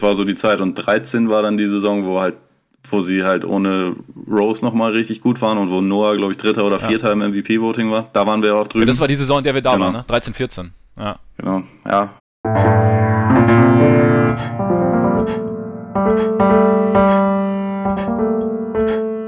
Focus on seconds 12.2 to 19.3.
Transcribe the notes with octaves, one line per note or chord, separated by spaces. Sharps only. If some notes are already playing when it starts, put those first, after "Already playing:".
A2
G2
A2
C3
A#2
A#2
C3
D3
G3
F3
C4
A#3
G3
A3
G3
A3
G3
A3
G3
G3
G3
A#3
A3
A3